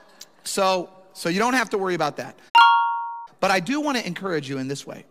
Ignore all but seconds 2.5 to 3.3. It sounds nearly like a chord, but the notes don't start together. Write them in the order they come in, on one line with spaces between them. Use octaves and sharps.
A#5 F6 C#6